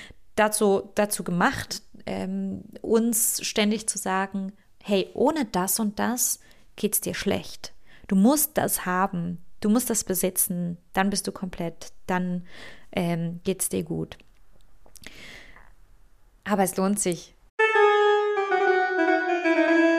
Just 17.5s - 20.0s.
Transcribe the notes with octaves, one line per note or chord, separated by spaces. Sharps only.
A4
G#4
G4
F#4
G4
F#4
E4
F#4
F4
E4
D#4
E4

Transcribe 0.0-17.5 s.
dazu, dazu gemacht, ähm, uns ständig zu sagen, hey, ohne das und das geht es dir schlecht. Du musst das haben, du musst das besitzen, dann bist du komplett, dann ähm, es dir gut. Aber es lohnt sich,